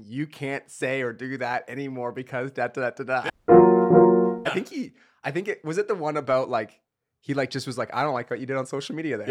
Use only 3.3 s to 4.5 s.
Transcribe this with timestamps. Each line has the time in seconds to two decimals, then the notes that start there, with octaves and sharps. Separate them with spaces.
3.48 F#3 A#3 F4 A#4
3.90 F#3 A#3 F4 A#4